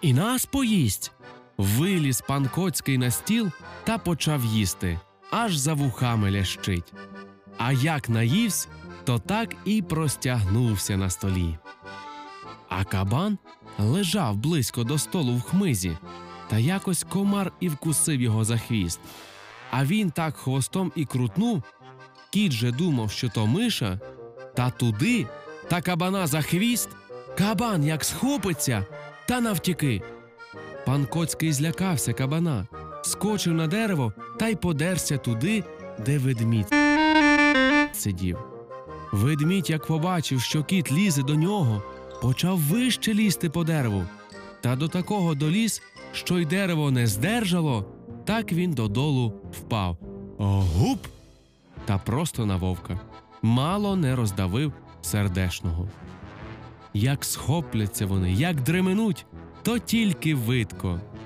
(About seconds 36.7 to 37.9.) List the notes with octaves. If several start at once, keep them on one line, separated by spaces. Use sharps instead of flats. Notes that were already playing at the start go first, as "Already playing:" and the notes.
D4
D#4
D#4
D4
D4
C4
D4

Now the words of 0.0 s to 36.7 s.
і нас поїсть. Виліз пан Коцький на стіл та почав їсти, аж за вухами лящить. А як наївсь, то так і простягнувся на столі. А кабан лежав близько до столу в хмизі, та якось комар і вкусив його за хвіст. А він так хвостом і крутнув. Кіт же думав, що то миша, та туди, та кабана за хвіст, кабан як схопиться, та навтіки. Пан Коцький злякався кабана, скочив на дерево та й подерся туди, де ведмідь